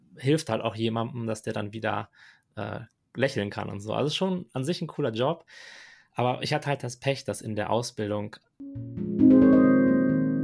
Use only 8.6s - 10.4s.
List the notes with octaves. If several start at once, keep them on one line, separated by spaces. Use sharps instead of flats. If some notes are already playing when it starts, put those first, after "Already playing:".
Already playing: C#4
A#2
F3 G#3
A#2 C4 D#4
G#4 C5
F3 G#3 A#4 C#5
C5 D#5
D#3
F#3 A#3
D#3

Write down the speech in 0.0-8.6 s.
hilft halt auch jemandem, dass der dann wieder äh, lächeln kann und so. Also schon an sich ein cooler Job. Aber ich hatte halt das Pech, dass in der Ausbildung